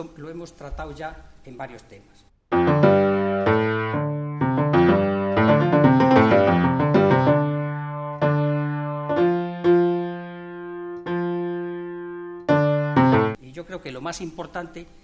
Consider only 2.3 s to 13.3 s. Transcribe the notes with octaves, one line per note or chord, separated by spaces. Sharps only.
F2 F3
D3
G2 G3
A2 A3
D3
C3
D3
F2 F3
G2 G3
A2 A3
D3 D4
F3 F4
D3 D4
C3 C4
C3 C4
C4
A2 A3
G2 G3
F2 F3
C3
D3
G2 G3
C3 C4
D3 D4
D3 D4
D4
F3 F4
F3 F4
F3 F4
D3 D4
C3 C4
A2 A3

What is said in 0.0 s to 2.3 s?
lo hemos tratado ya en varios temas.